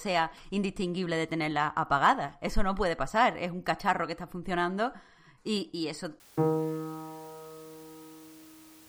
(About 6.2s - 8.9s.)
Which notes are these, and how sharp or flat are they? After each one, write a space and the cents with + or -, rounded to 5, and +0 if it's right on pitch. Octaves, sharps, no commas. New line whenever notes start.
D#3 +30